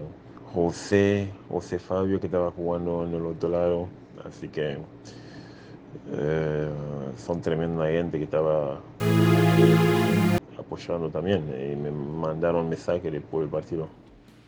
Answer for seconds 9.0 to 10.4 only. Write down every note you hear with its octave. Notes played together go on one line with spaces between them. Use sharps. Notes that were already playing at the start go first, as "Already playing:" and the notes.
Already playing: A2 E3 G#4
F4
G#2 F3